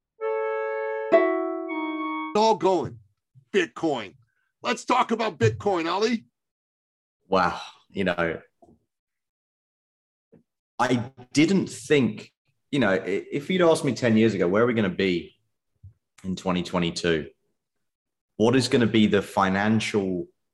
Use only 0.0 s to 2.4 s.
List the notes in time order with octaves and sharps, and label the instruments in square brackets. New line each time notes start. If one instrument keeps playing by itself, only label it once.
[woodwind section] A4 C#5
[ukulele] E4 F#4 E5
[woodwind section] D#4 C#6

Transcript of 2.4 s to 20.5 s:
all going Bitcoin. Let's talk about Bitcoin, Ollie. Wow you know, I didn't think, you know, if you'd asked me 10 years ago, where are we going to be in 2022? What is going to be the financial